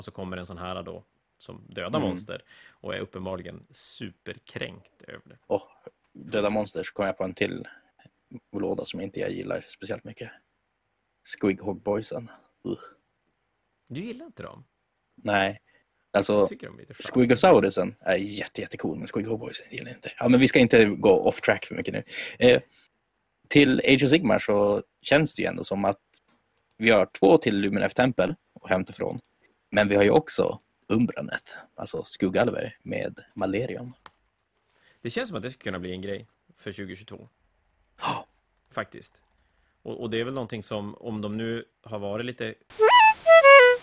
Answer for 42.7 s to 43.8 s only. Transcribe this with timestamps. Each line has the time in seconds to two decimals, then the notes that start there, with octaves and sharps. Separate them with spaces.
42.80 A4
42.89 B5
43.00 A5
43.27 E5
43.43 C#5
43.59 B4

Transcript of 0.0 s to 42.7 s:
Och så kommer en sån här då som dödar mm. monster och är uppenbarligen superkränkt över det. Oh, döda monster så kom jag på en till låda som inte jag gillar speciellt mycket. Squighog Boysen. Uh. Du gillar inte dem? Nej. Alltså, Squigosaurusen är jätte, jättecool, men Squigog Boysen gillar jag inte. Ja, men vi ska inte gå off track för mycket nu. Eh, till Age of Sigmar så känns det ju ändå som att vi har två till Lumen F-tempel att hämta från. Men vi har ju också Umbranet, alltså skuggalver med Malerion. Det känns som att det skulle kunna bli en grej för 2022. Ja. Faktiskt. Och, och, det är väl någonting som, om de nu har varit lite